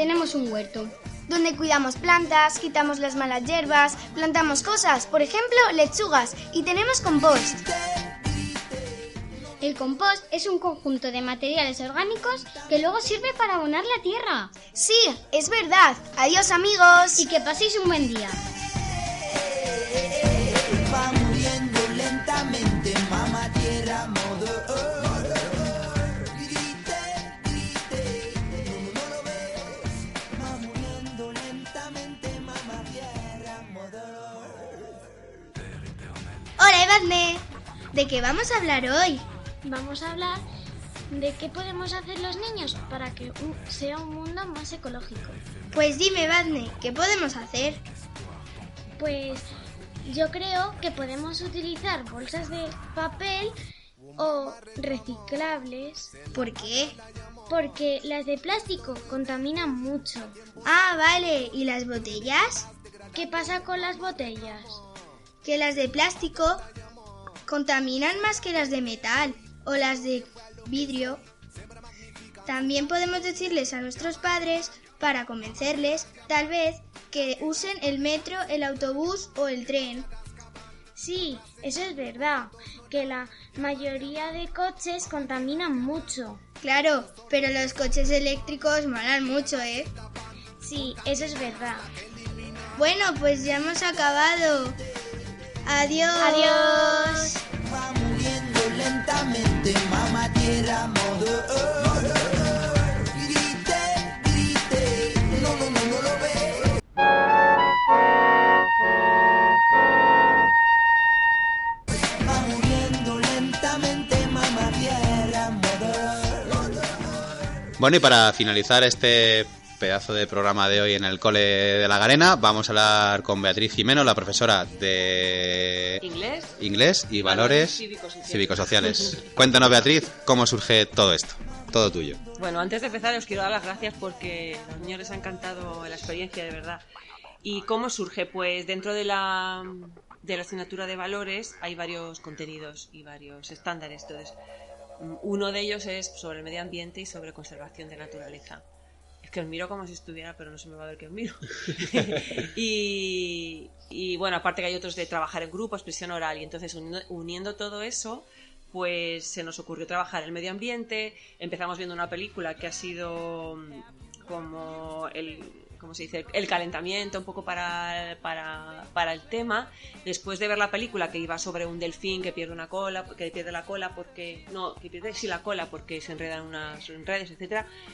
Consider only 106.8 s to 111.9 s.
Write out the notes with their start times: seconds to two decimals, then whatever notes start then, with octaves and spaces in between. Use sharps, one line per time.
106.96 G2 D3 F#3 A#3 C#4 G#5
107.27 A5
107.57 B5
107.88 B2 F#3 A#3 C#4 A#5
108.80 A#2 F#3 A3
109.71 F#2 C#3 E3 A3 C4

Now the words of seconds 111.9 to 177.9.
Bueno, y para finalizar este pedazo de programa de hoy en el Cole de la Garena, vamos a hablar con Beatriz Jimeno, la profesora de Inglés. inglés y valores cívicos-sociales. cívico-sociales. Cuéntanos, Beatriz, cómo surge todo esto. Todo tuyo. Bueno, antes de empezar os quiero dar las gracias porque a los niños les ha encantado la experiencia, de verdad. ¿Y cómo surge? Pues dentro de la, de la asignatura de valores hay varios contenidos y varios estándares. Entonces, mm, uno de ellos es sobre el medio ambiente y sobre conservación de naturaleza. Que os miro como si estuviera, pero no se me va a ver que os miro. y, y, bueno, aparte que hay otros de trabajar en grupo, expresión oral. Y entonces uniendo, uniendo todo eso, pues se nos ocurrió trabajar el medio ambiente. Empezamos viendo una película que ha sido mm, como el, ¿cómo se dice? El calentamiento un poco para, para, para el tema. Después de ver la película que iba sobre un delfín que pierde una cola, que pierde la cola porque no, que pierde sí la cola porque se enredan unas redes, etcétera.